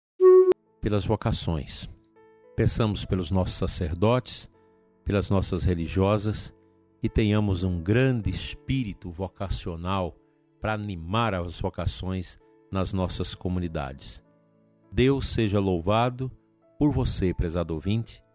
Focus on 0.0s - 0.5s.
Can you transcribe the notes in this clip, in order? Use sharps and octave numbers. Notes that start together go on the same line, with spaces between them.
F#4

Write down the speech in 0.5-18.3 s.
pelas vocações. Peçamos pelos nossos sacerdotes, pelas nossas religiosas e tenhamos um grande espírito vocacional para animar as vocações nas nossas comunidades. Deus seja louvado por você, prezado ouvinte,